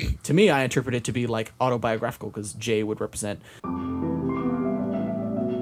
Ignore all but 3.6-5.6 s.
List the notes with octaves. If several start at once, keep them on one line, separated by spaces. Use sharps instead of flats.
F2 D6
F1
E3
C3
C6
D6
B3
F5
G3
E5
A1 D5
E5
E3
E5
A1 D5
B2 E5